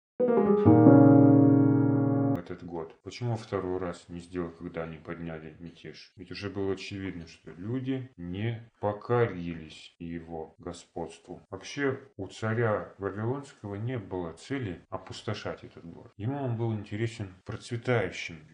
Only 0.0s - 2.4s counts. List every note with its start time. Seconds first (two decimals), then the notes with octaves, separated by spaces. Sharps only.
0.20 B3
0.28 A#3
0.37 G#3
0.45 G3 G#4
0.65 A#2 D#3
0.86 C#3 C#4